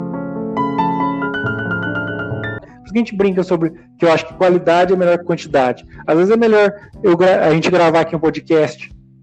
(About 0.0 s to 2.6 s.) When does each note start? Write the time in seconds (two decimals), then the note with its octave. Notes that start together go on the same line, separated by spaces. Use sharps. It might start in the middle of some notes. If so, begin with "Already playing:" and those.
Already playing: C#3 F3 A3 C#4
0.13 C#4
0.35 A3
0.57 C#3 B5
0.78 F3 A5
1.00 C#4 B5
1.22 G#3 F6
1.34 F#6
1.44 A2 F6
1.59 F#6
1.65 F3
1.71 F6
1.83 D4 F#6
1.95 F6
2.07 G#3 F#6
2.19 F6
2.30 A2
2.44 A6